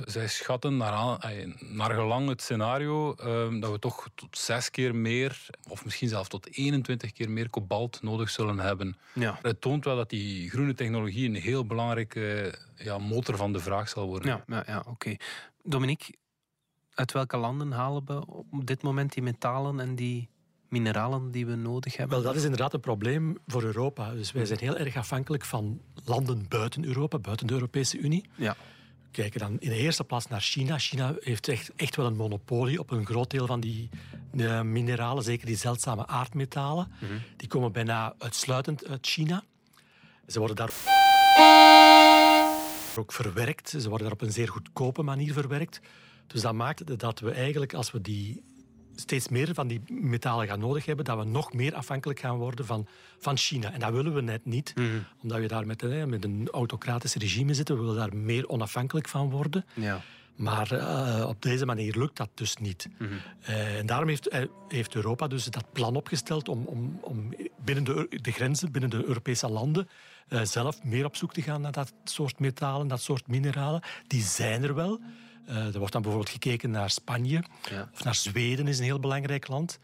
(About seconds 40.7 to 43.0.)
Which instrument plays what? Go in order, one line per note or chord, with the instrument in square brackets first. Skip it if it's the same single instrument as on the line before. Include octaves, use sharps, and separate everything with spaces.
[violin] G5
[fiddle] D#4 F5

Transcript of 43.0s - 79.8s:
ook verwerkt. Ze worden daar op een zeer goedkope manier verwerkt. Dus dat maakt dat we eigenlijk, als we die steeds meer van die metalen gaan nodig hebben, dat we nog meer afhankelijk gaan worden van, van China. En dat willen we net niet, mhm. omdat we daar met, een, met een autocratisch regime zitten. We willen daar meer onafhankelijk van worden. Ja. Maar uh, op deze manier lukt dat dus niet. Mm uh, en daarom heeft, uh, heeft, Europa dus dat plan opgesteld om, om, om binnen de, de, grenzen, binnen de Europese landen, zelf meer op zoek te gaan naar dat soort metalen, dat soort mineralen. Die zijn er wel. Uh, er wordt dan bijvoorbeeld gekeken naar Spanje ja. of naar Zweden, is een heel belangrijk land.